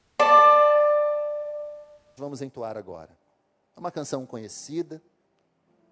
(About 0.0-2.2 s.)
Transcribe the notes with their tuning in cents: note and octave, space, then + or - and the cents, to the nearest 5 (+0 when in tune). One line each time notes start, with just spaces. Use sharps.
D5 +15 A5 +0